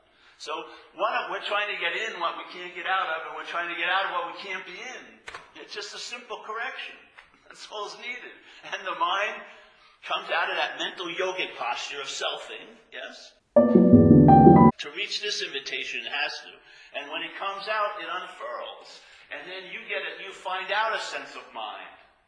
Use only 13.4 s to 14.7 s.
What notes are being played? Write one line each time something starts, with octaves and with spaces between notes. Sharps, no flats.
B3 D5
F#3
E2
D3
B3 G5
F#3
B5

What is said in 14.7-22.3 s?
To reach this invitation, it has to. And when it comes out, it unfurls. And then you get it, you find out a sense of mind